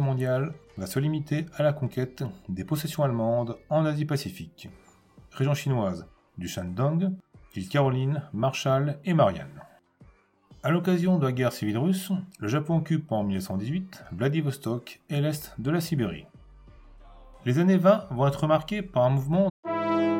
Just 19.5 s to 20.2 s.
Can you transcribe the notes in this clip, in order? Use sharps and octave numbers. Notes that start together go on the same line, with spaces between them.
G#2 E3 G#3 E4